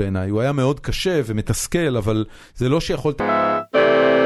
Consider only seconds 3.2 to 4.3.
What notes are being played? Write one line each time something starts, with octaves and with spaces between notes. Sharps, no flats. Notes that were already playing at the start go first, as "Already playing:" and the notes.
Already playing: G#2 F3 G#3 B3
E5
C3 E3 A3 C4 D5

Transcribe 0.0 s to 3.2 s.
בעיניי, הוא היה מאוד קשה ומתסכל, אבל זה לא שיכולת